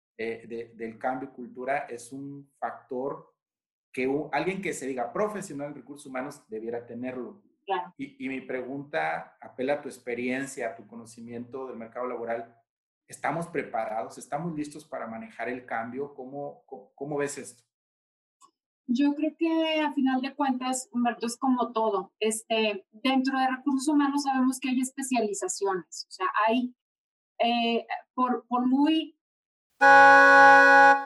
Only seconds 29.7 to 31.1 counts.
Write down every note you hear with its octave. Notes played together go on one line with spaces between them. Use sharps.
C#4 B4 G#5